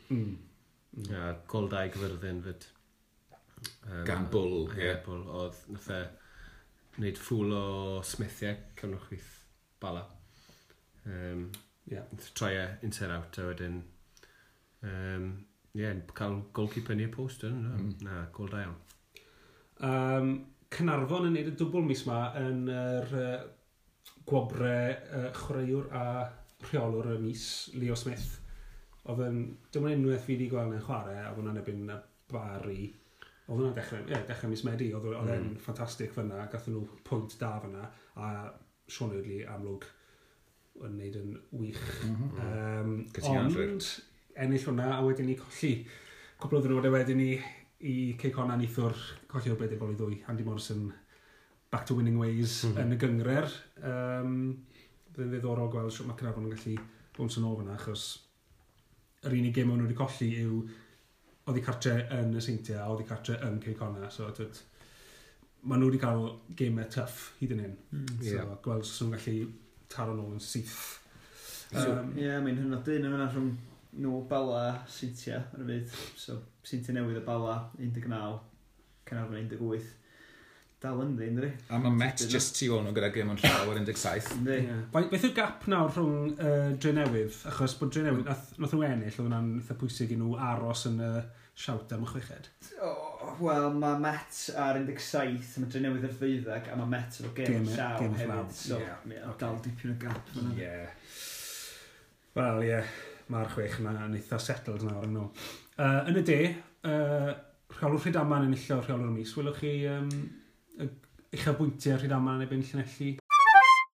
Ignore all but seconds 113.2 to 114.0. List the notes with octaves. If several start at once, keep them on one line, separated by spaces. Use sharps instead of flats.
D6
C#6
A5
G5
C6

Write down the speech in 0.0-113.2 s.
Mm. Mm. A gol dau gyfyrddin fyd. Um, Gan bwl, ie. Yeah. Bwl, oedd nath e wneud ffwl o smithiau cyfnod chwyth bala. Um, yeah. Troi e inter out a wedyn Um, Ie, yeah, cael goalkeeper y post yn, no? mm. na, gol da iawn. Um, Cynarfon yn neud y dwbl mis yma yn yr uh, gwobre uh, chwaraewr a rheolwr y mis, Leo Smith. Oedd yn, dim ond unwaith fi wedi gweld yn chwarae, a hwnna'n ebyn na bari. Oedd hwnna'n dechrau, ie, yeah, dechrau mis Medi, oedd hwnna'n mm. ffantastig fyna, gathen nhw pwynt da fyna, a Sean Oedley amlwg yn neud yn wych. Mm -hmm. um, ond, ennill hwnna, a wedyn ni colli cwpl o ddynodau wedyn ni i Ceic Honna nithwr colli o bledau bol i ddwy. Andy Morrison back to winning ways mm -hmm. yn y gyngre'r. Um, Byddai'n ddiddorol gweld sut mae Cynarfon yn gallu bwns yn ôl fyna achos yr unig gêm o'n nhw wedi colli yw oedd i cartre yn y seintiau a oedd i cartre yn Ceic Honna. So, tyd, maen nhw wedi cael gemau tuff hyd yn hyn. Mm. So, yeah. gweld sy'n gallu taro nhw yn syth. Ie, um, so, yeah, mae'n hynod dyn yn yna rhwng nhw Bala, Cynthia ar y fyd. So, Cynthia newydd y Bala, 19, Cynarfon 18. Dal yn ynddi, ynddi. A mae Met just tu ôl nhw gyda gym yn llaw ar 17. Ynddi. Yeah. Beth yw'r gap nawr rhwng uh, dre newydd? Achos bod Drenewydd, nath, nath nhw ennill, oedd hwnna'n eitha pwysig i nhw aros yn y uh, siawt am y chweched. Oh, Wel, mae Met ar 17, mae dre newydd ar 12, a mae Met efo gym yn llaw hefyd. So, yeah. dal dipyn o gap. Ie. Wel, ie mae'r chwech yna yn eitha settled nawr yn nhw. Uh, yn y de, uh, rheolwr Rhydaman yn illo rheolwr mis, welwch chi um, eich bwyntiau Rhydaman yn ebyn Llanelli?